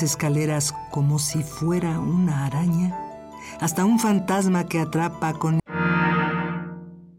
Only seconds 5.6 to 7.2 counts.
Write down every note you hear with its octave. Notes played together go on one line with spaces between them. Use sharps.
F2 D#3 A#3 D4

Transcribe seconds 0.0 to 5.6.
escaleras como si fuera una araña, hasta un fantasma que atrapa con